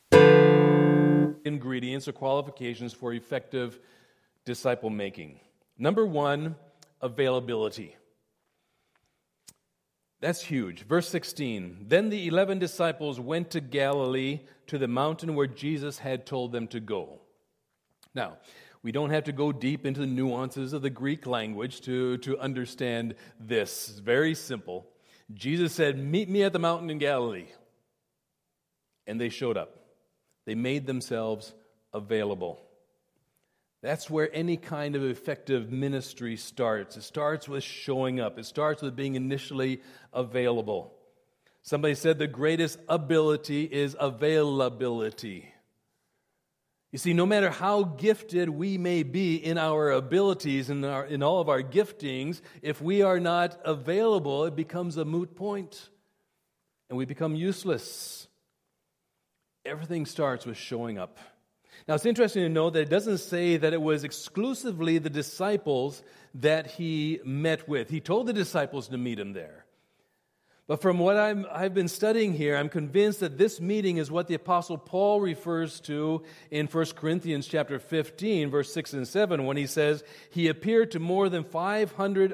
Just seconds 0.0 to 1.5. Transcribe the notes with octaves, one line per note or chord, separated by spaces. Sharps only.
D3 F3 B4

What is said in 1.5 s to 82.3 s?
ingredients or qualifications for effective disciple making. Number one, availability. That's huge. Verse 16 Then the eleven disciples went to Galilee to the mountain where Jesus had told them to go. Now, we don't have to go deep into the nuances of the Greek language to, to understand this. It's very simple. Jesus said, Meet me at the mountain in Galilee. And they showed up, they made themselves available. That's where any kind of effective ministry starts. It starts with showing up, it starts with being initially available. Somebody said the greatest ability is availability. You see, no matter how gifted we may be in our abilities and in, in all of our giftings, if we are not available, it becomes a moot point and we become useless. Everything starts with showing up. Now, it's interesting to note that it doesn't say that it was exclusively the disciples that he met with. He told the disciples to meet him there. But from what i have been studying here, I'm convinced that this meeting is what the apostle Paul refers to in 1 Corinthians chapter 15, verse 6 and 7, when he says, he appeared to more than 500